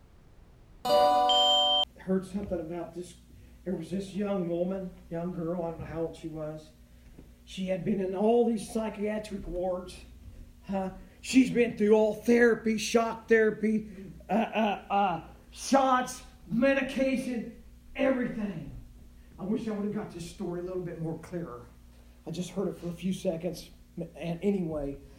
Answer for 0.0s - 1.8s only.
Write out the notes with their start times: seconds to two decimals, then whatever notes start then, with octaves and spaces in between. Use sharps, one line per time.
0.85 B3 D4
1.29 G7